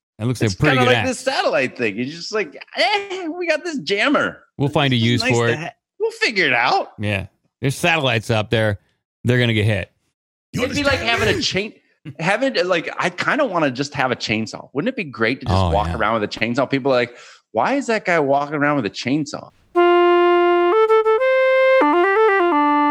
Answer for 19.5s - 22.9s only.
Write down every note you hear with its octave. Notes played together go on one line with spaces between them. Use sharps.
F4
A4
A4
A4
C5
D4
F4
G4
A4
G4
F4
D4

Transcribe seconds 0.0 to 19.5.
It looks like It's a pretty kind good of like act. this satellite thing. You're just like, eh, we got this jammer. We'll find a use nice for it. ha- we'll figure it out. Yeah. There's satellites up there. They're going to get hit. You It'd be like understand having a chain. Having like, I kind of want to just have a chainsaw. Wouldn't it be great to just Oh, walk yeah. around with a chainsaw? People are like, why is that guy walking around with a chainsaw?